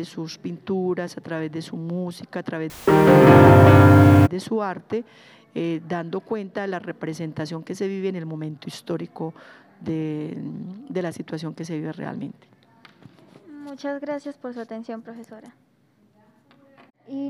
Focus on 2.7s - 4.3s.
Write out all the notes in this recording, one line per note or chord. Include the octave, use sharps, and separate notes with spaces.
D#3 G3
D3 F3
C3
G2 A#2
G2
G2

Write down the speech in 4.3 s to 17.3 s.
de su arte, eh, dando cuenta de la representación que se vive en el momento histórico de, de la situación que se vive realmente. Muchas gracias por su atención, profesora. Y